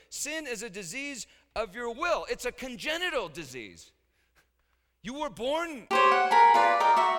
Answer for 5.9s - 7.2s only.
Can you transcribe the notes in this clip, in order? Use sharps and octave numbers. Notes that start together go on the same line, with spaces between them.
G4 C5 C#5
F#5
A#4 G#5 B5
F4 B4 D5
A#4 D#5 G5 D6
F#4 E5 C#6